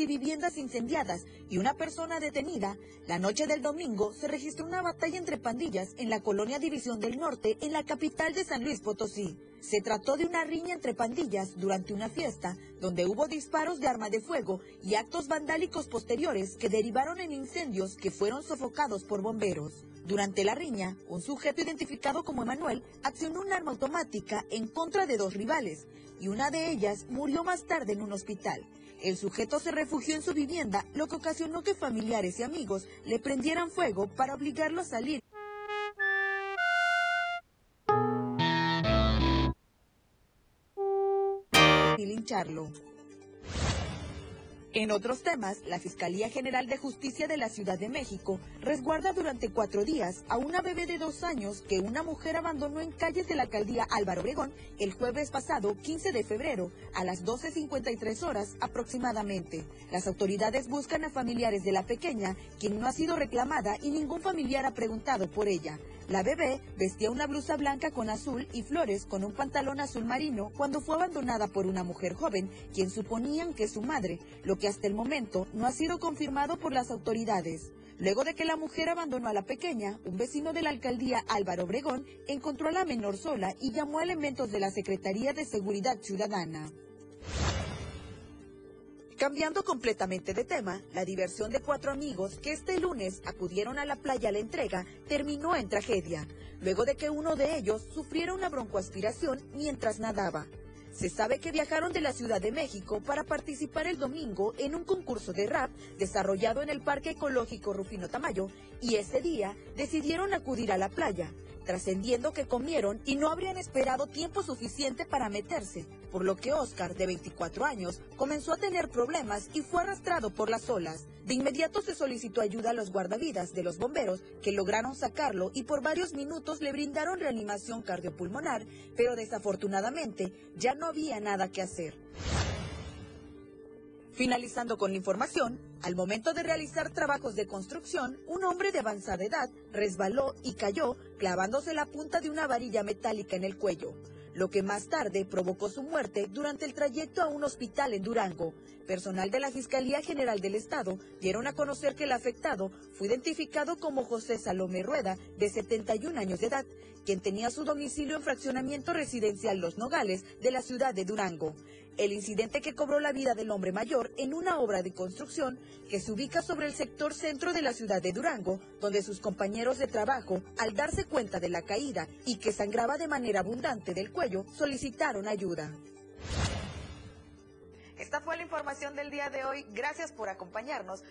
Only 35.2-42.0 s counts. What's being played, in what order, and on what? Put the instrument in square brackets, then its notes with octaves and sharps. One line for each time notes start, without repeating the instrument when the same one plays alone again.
[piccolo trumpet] G#4
G#4
[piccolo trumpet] G4 [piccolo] A6
[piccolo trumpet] F5 [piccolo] F#6
[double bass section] B2 [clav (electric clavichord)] G#4 [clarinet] A4
[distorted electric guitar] E3 [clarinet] A#5
[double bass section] C2 [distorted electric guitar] A2 [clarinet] E5
[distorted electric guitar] C3 A3 [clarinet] E4
[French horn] G4
[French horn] D#2 [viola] D#3 D5 [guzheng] A#3 D#5 G5